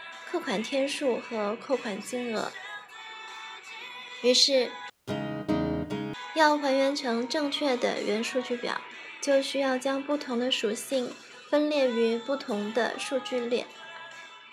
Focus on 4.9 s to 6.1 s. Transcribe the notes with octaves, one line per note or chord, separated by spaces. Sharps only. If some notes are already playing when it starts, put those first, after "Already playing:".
E2 C#3 G#3 D#4
E2 C#3 G#3 D#4
C#3 G#3 D#4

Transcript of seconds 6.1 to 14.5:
要还原成正确的原数据表，就需要将不同的属性分列于不同的数据列。